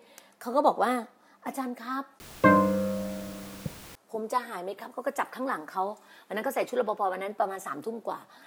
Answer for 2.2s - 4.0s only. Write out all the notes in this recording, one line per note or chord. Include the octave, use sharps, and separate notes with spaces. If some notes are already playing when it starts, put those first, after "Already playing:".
G2 D4 D#4 C5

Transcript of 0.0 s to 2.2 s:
เขาก็บอกว่าอาจารย์ครับ